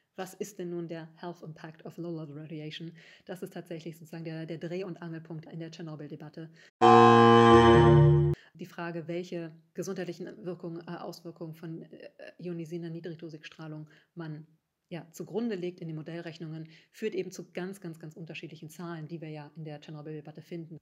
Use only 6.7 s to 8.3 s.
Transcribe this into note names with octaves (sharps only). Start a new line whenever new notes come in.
A#2 F#5
E2 F4
D3 F4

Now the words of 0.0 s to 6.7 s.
was ist denn nun der Health Impact of Low-Level Radiation? Das ist tatsächlich sozusagen der, der Dreh- und Angelpunkt in der Tschernobyl-Debatte.